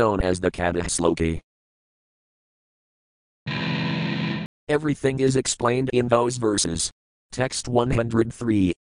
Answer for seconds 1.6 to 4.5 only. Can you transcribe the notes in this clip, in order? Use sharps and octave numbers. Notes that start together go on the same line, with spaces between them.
C#2 E3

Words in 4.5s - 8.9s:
Everything is explained in those verses. Text 103.